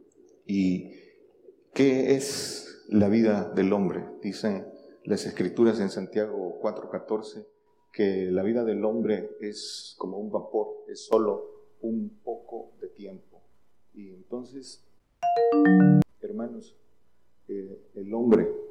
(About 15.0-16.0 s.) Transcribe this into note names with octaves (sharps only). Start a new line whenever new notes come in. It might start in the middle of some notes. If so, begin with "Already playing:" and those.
F5
A#4
D4
F#3
D3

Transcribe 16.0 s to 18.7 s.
hermanos, eh, el hombre